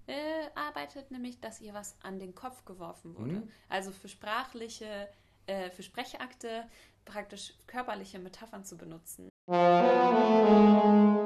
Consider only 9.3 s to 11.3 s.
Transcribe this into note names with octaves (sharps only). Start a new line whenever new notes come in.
F3
B3
A3
G#3
G#3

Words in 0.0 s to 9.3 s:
äh, arbeitet, nämlich, dass ihr was an den Kopf geworfen wurde. Hm? Also für sprachliche, äh, für Sprechakte praktisch körperliche Metaphern zu benutzen.